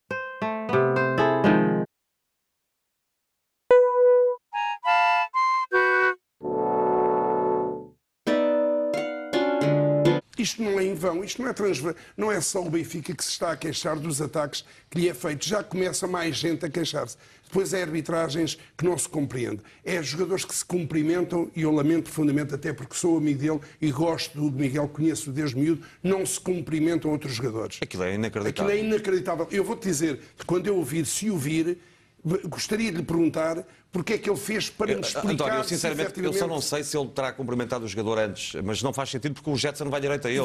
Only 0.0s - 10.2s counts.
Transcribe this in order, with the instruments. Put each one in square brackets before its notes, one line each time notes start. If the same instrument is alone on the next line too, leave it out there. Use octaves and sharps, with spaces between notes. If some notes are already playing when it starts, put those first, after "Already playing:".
[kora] C5
A3
C3 B3
C5
E4 G#4 A4
D#3 F3 G#3
[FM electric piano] B4
[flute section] G#5 A#5
F5 A5 B5
C6
F#4 B4 G6
[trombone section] D2 B2 F#3 A4
[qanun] B3 D#4 D5 E5
F5 F#5
C#4 D4 F4 F#4
D3 G#3
F3 B3 D4 F4